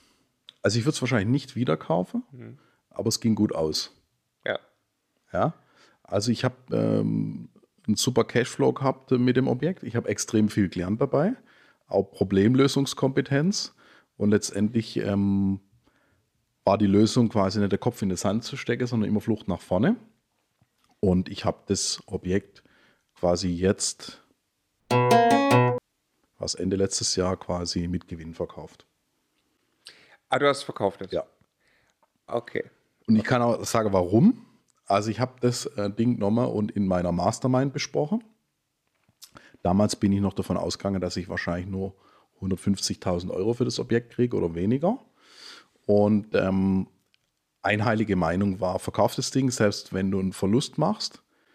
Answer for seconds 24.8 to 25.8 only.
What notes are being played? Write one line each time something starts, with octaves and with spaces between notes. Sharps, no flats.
B2
A#3
C#4
B2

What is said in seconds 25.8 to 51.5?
was Ende letztes Jahr quasi mit Gewinn verkauft. Ah, du hast verkauft jetzt? Ja. Okay. Und ich kann auch sagen, warum. Also ich habe das äh, Ding genommen und in meiner Mastermind besprochen. Damals bin ich noch davon ausgegangen, dass ich wahrscheinlich nur 150.000 Euro für das Objekt kriege oder weniger. Und ähm, einheilige Meinung war, verkauf das Ding, selbst wenn du einen Verlust machst.